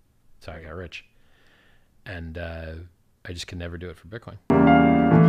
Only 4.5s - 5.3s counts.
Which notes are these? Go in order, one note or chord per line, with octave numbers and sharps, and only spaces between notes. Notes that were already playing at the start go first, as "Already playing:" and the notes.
Already playing: E2 C#3 E3 G3 A#3 E5
F5
E3 A3